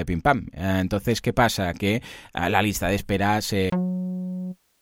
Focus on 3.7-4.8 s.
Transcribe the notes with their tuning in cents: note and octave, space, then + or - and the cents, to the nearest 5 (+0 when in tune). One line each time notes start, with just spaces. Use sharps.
F#3 -20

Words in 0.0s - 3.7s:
de pim pam. Eh, entonces, ¿qué pasa? Que la lista de esperas,